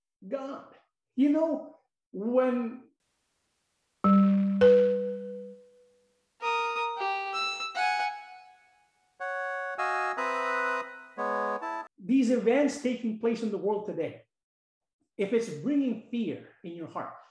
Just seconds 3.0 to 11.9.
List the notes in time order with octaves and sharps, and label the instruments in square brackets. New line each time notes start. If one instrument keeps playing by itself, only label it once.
[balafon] G3
B4
[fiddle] A#4 D#6
G4
E6
F#5 G#5
[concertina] C#5 F#5
F#4 D#5 F5 G#5 E6
C4 B4 E5 A#5 D#6 F#6
G#3 B3 C#5
E4 A5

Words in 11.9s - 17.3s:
these events taking place in the world today, if it's bringing fear in your heart,